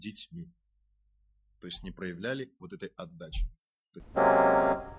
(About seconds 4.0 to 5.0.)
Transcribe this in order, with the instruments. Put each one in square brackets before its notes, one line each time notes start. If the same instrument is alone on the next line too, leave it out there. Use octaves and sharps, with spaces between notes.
[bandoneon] C3 F#3 G#3 A#3 C4 C#4